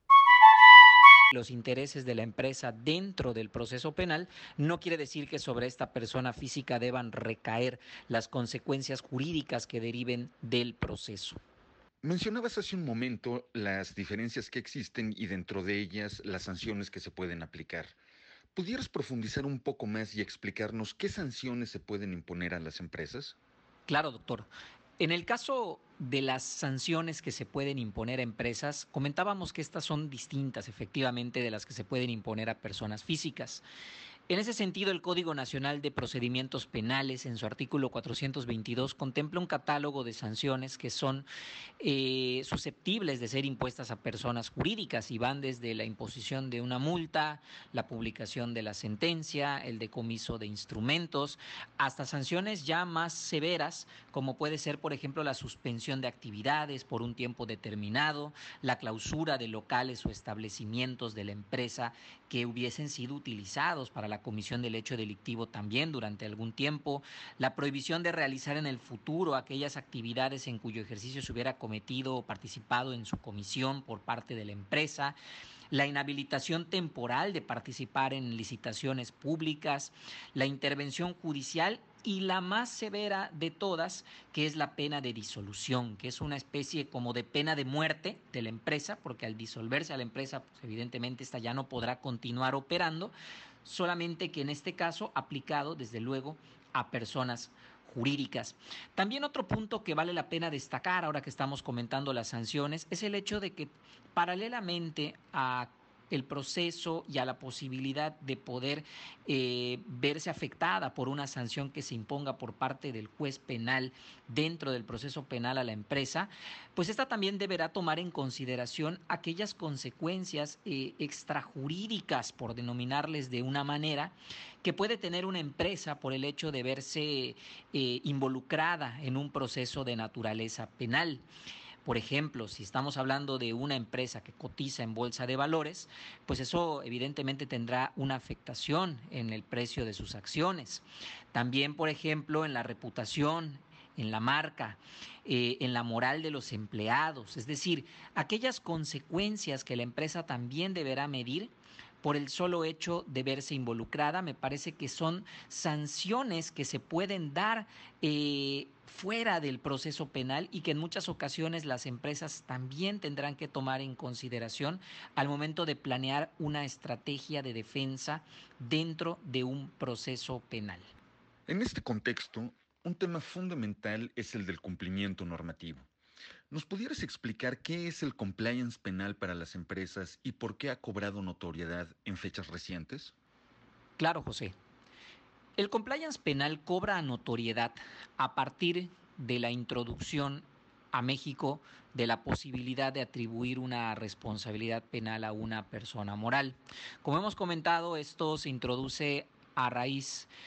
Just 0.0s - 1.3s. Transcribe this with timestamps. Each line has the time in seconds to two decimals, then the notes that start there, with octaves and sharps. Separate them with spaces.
0.10 C#6
0.26 B5
0.41 A5
0.57 B5
1.03 C#6